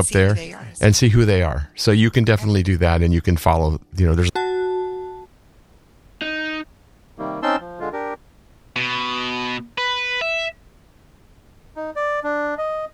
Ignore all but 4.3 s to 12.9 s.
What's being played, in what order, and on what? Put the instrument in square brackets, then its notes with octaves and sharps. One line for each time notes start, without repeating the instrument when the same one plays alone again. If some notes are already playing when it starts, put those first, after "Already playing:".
[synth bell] F#4 A5
[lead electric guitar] D#4
[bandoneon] C3 D#3 G3 A#3
C4 C#4 D#4 A5 C6 E6
F3
D3 G#3 F4
D4 G4 A#4
[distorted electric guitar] B2
B4
E5
[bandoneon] D#4
D5
D4
D#5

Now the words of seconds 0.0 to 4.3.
up there and see who they are. So you can definitely do that, and you can follow. You know, there's